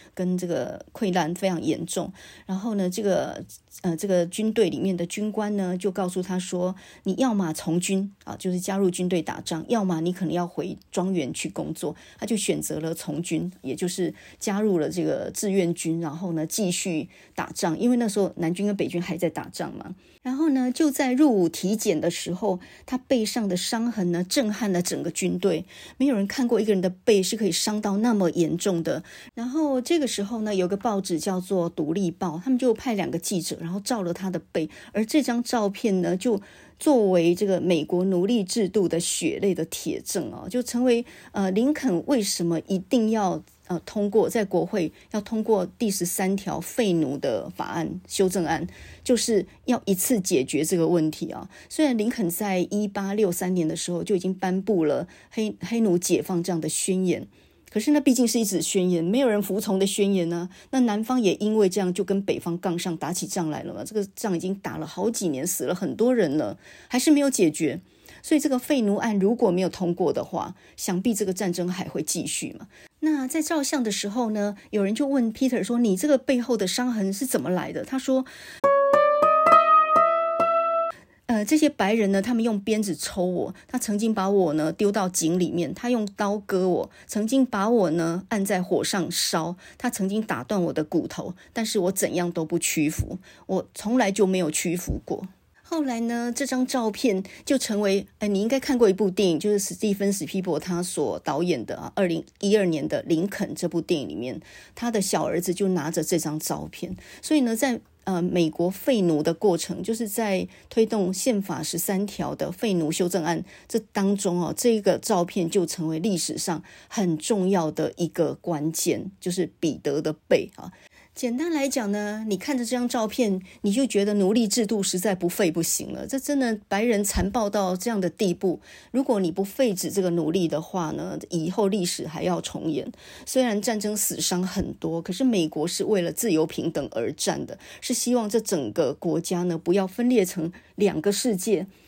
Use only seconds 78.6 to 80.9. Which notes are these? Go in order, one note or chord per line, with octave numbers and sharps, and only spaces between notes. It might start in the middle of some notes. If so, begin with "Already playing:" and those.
C#5
D5
D#5
E5
D#5
E5
E5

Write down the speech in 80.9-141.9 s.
呃，这些白人呢，他们用鞭子抽我，他曾经把我呢丢到井里面，他用刀割我，曾经把我呢按在火上烧，他曾经打断我的骨头，但是我怎样都不屈服，我从来就没有屈服过。后来呢，这张照片就成为，哎，你应该看过一部电影，就是史蒂芬史皮博他所导演的啊，二零一二年的《林肯》这部电影里面，他的小儿子就拿着这张照片，所以呢，在。呃，美国废奴的过程，就是在推动宪法十三条的废奴修正案这当中哦，这个照片就成为历史上很重要的一个关键，就是彼得的背啊。简单来讲呢，你看着这张照片，你就觉得奴隶制度实在不废不行了。这真的白人残暴到这样的地步，如果你不废止这个奴隶的话呢，以后历史还要重演。虽然战争死伤很多，可是美国是为了自由平等而战的，是希望这整个国家呢不要分裂成两个世界。